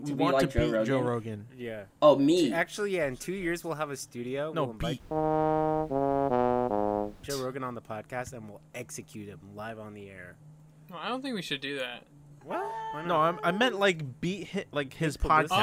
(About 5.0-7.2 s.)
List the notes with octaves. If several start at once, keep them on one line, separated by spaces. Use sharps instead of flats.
D#3
C#3
B2
G#2